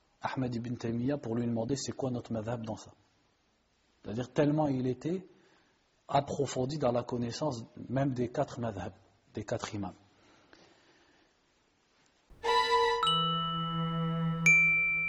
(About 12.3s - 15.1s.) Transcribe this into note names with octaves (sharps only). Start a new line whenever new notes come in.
A#4 A5 B5
E3 E6 F#7
D7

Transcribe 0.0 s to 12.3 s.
Ahmed ibn Taymiyyah pour lui demander c'est quoi notre madhab dans ça. C'est-à-dire tellement il était approfondi dans la connaissance même des quatre madhab, des quatre imams.